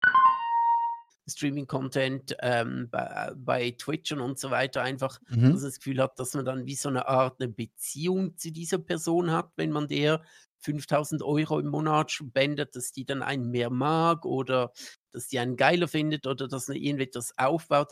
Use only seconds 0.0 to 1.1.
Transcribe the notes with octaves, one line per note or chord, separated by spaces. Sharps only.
F#6
C6
A#5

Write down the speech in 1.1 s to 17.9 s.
Streaming-Content, ähm, bei, bei Twitch und so weiter. Einfach, dass Mhm. man das Gefühl hat, dass man dann wie so eine Art eine Beziehung zu dieser Person hat, wenn man der 5000 Euro im Monat spendet, dass die dann einen mehr mag oder dass die einen geiler findet oder dass man irgendetwas aufbaut.